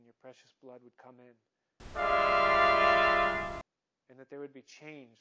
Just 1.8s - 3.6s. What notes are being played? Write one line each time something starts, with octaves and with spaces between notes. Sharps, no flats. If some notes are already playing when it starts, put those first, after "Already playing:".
G3 G#3 F4 D5 E5 F5